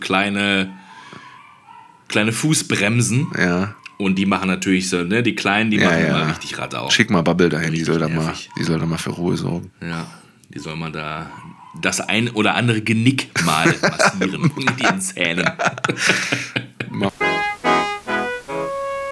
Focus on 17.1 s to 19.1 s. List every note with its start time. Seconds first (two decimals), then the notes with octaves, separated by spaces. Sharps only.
17.21 F#2 E3 G#3 G#4
17.64 F#2 E3 G#3 B3 D#4 G#4
18.07 B2 G#3 B3 E4 B4
18.49 C#3 E3 G#3 C#5